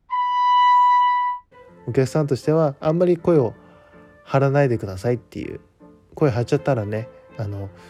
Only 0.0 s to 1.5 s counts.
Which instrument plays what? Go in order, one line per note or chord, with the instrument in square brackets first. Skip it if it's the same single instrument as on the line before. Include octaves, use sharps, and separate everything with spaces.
[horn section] B5